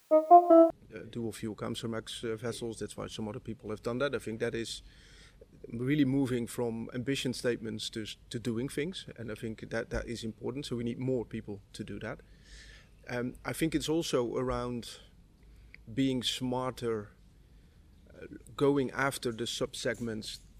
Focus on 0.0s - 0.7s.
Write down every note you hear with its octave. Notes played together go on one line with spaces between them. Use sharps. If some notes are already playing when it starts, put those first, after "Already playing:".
D#4
F4
E4